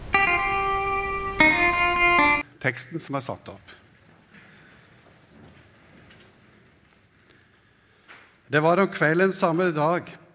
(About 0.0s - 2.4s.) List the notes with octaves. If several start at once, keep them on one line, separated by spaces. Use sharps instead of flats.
G4
F4
G4
D#4
F4
F4
F4
D4